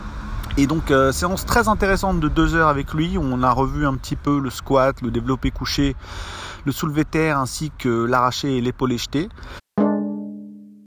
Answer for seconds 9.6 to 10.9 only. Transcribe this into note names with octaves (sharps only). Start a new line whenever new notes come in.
G#3 D4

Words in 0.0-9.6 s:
Et donc euh, séance très intéressante de deux heures avec lui. On a revu un petit peu le squat, le développé couché, le soulevé terre ainsi que l'arraché et l'épaulé jeté.